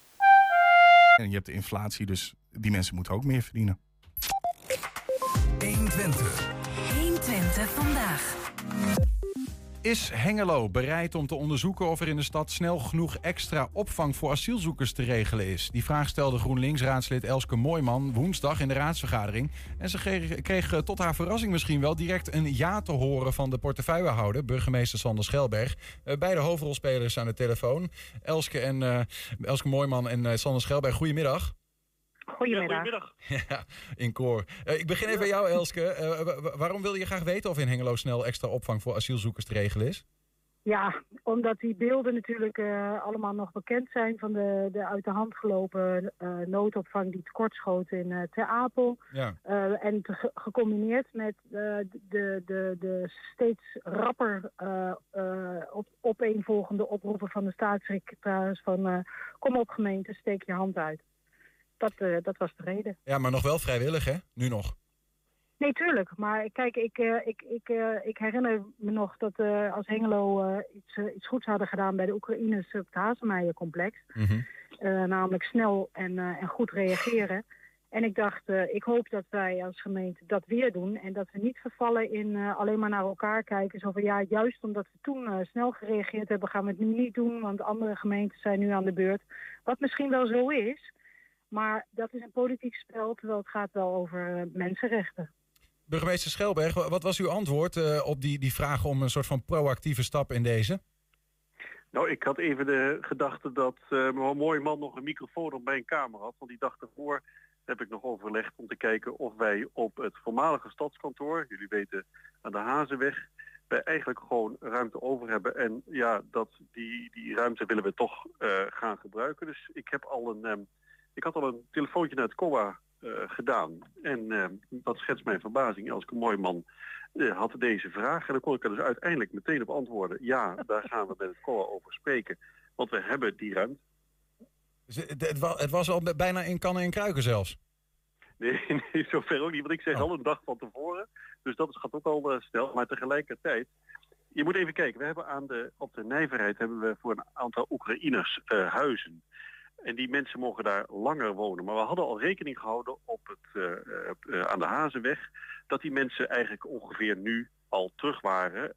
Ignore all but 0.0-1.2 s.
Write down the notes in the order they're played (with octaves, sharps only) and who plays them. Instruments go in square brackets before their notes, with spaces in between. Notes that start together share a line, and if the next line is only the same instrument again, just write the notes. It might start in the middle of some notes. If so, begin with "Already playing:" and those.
[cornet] G5
F5